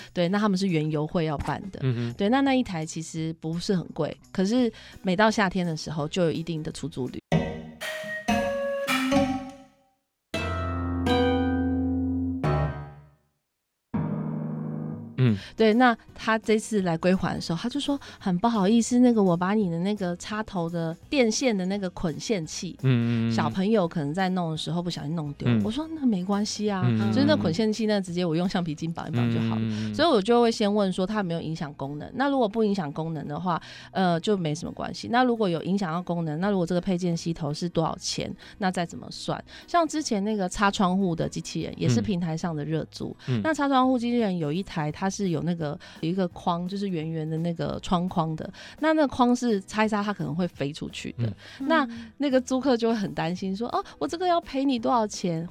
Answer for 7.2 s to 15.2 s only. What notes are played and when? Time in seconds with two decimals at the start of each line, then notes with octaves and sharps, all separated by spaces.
7.32 D#2
7.81 D#5
8.29 A#3 C#5
8.87 C4
9.12 C#4 G5
10.34 F2 B2 D#3 E5
11.06 B3 G5
12.44 D2 B2 F#4 D#5
13.94 G#2 D#3 G3 A#3